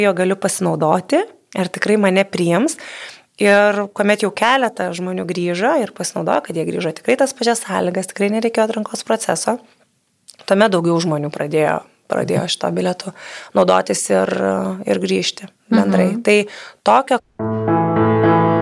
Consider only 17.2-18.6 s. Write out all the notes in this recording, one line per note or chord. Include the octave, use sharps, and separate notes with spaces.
A2
E3
A2
E3